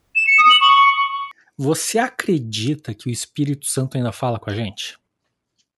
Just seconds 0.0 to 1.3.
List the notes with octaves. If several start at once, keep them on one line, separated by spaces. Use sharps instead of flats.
E7
C#7
D#6
F#7
C#6